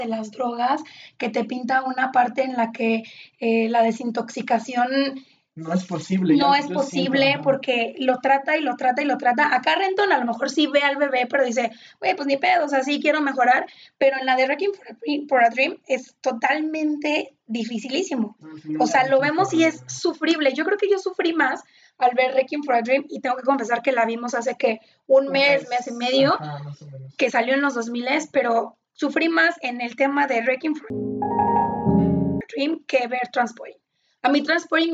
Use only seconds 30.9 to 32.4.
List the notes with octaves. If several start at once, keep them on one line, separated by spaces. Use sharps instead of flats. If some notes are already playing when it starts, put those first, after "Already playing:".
Already playing: A#2 G#3 C4
G#5
A#5
G#5
A#5
G#5
F2 C#3 G3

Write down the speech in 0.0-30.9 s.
de las drogas, que te pinta una parte en la que eh, la desintoxicación no es posible. No es posible porque lo trata y lo trata y lo trata. Acá Renton a lo mejor sí ve al bebé, pero dice, güey, pues ni pedo, o sea, sí quiero mejorar. Pero en la de Wrecking for a, Dream es totalmente dificilísimo. O sea, lo vemos y es sufrible. Yo creo que yo sufrí más al ver Wrecking for a Dream y tengo que confesar que la vimos hace que un mes, mes y medio, que salió en los 2000, pero sufrí más en el tema de Wrecking for